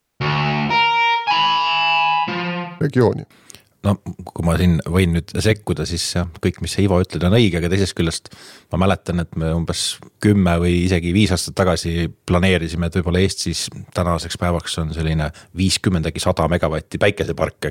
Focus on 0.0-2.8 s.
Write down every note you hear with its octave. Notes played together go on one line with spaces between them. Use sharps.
D2
A#4
G#5 B5
F3